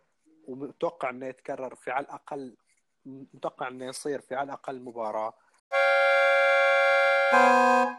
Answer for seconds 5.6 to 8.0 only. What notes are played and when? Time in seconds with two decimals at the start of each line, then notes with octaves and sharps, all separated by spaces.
5.73 C#5 F5 G5
7.33 B3 C5 G#5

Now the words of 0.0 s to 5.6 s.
ومتوقع إنه يتكرر في على الأقل متوقع إنه يصير في على الأقل مباراة.